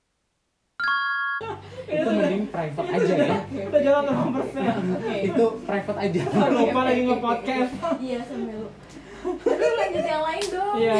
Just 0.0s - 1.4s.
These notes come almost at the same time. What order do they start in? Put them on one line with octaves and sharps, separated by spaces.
F6 G#6 C#6